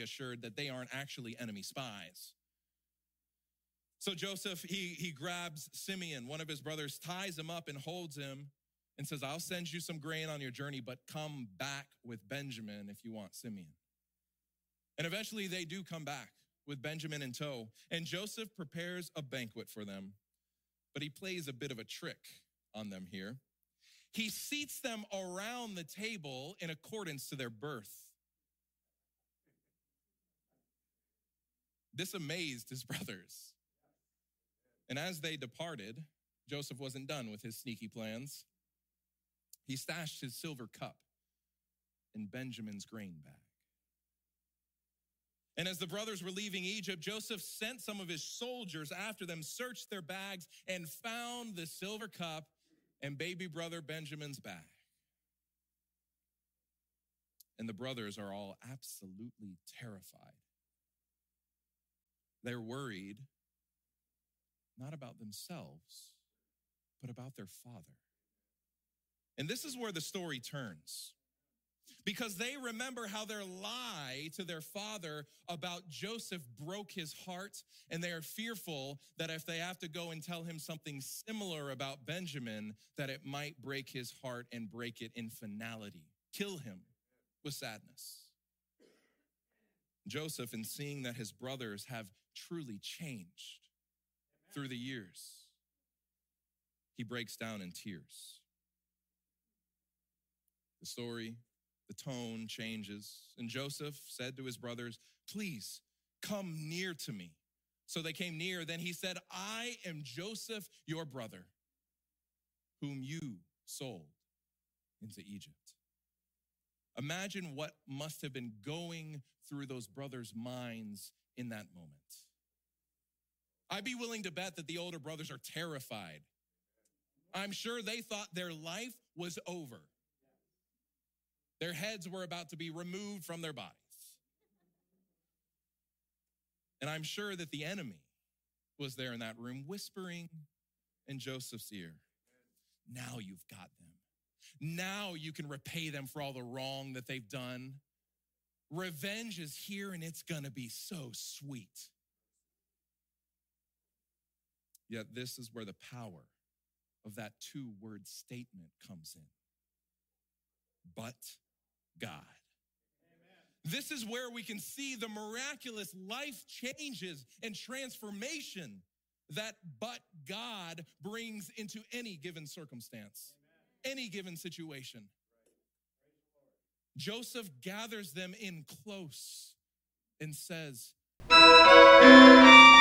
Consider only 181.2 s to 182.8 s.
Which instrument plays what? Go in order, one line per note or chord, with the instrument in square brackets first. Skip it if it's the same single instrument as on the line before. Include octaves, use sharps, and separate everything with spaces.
[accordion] E4 B4 [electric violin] E6
[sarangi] C#5 [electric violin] F#5
[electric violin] C4 A6
[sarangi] A#5 [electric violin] D6